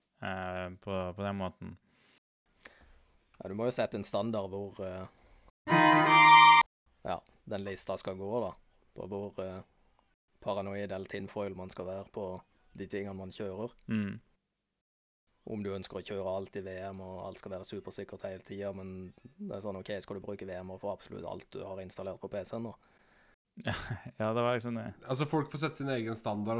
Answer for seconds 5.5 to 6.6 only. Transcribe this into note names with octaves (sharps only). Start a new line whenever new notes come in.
D#3 D#4 F4 B5
A#5 C6 D6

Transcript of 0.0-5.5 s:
uh, på, på den måten. Ja, du må jo sette en standard hvor uh,